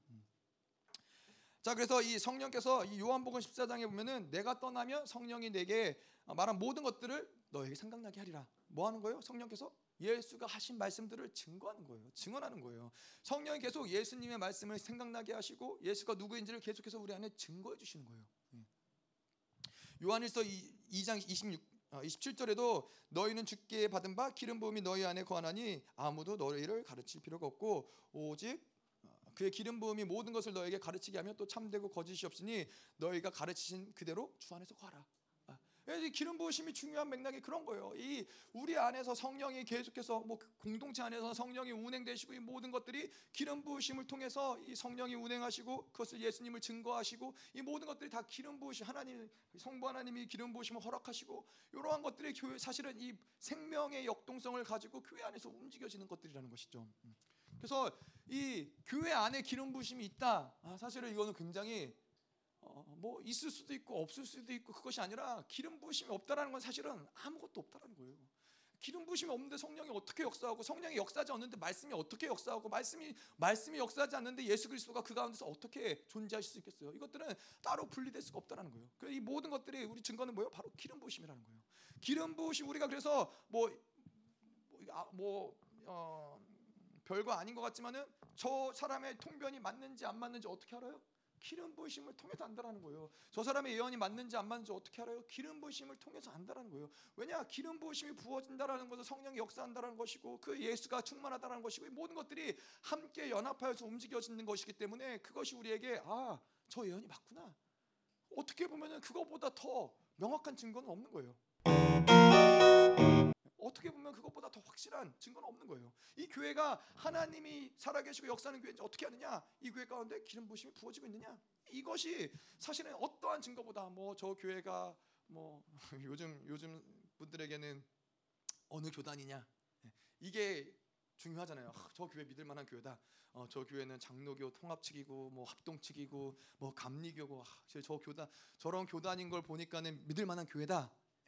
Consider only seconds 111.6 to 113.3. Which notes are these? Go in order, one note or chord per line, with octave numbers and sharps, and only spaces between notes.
E2 D3
F3 A#3 A#4 C5
F#4 G4 D5 D#5
F#4 B4 D#5
D#2 A2